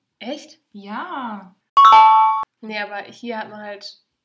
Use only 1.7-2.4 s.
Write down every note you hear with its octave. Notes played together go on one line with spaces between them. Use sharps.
C#6
E6
A5